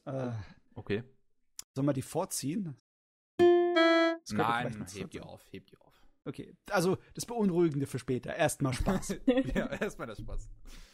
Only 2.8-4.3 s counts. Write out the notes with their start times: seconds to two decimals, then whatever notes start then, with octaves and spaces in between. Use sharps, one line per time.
3.39 F4
3.76 E4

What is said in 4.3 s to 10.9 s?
Nein, heb die auf, heb die auf. Okay, also das Beunruhigende für später. Erstmal Spaß. ja, erstmal der Spaß.